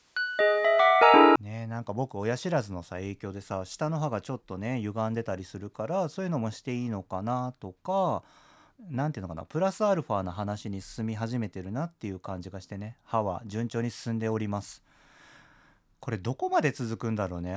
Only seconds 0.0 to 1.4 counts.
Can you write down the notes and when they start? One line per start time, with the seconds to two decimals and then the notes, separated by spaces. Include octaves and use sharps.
0.16 F#6
0.39 G#4 D#5
0.65 E5
0.79 F#5 D6 B6
1.01 A#4 D#5 G#5 A#5 E6
1.14 D4 E4 G#4 A4